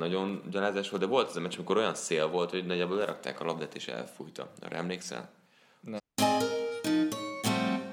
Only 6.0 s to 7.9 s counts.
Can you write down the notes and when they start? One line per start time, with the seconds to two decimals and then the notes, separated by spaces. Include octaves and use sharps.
6.18 C4 G#4 D5 D#5 G#5
6.40 A#4
6.84 F3 D#4
7.12 C#5
7.44 F3 G3 A3 C4 F#4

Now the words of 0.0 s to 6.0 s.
nagyon gyalázás volt, de volt az a meccs, amikor olyan szél volt, hogy nagyjából lerakták a labdát és elfújta. Arra emlékszel? Nem.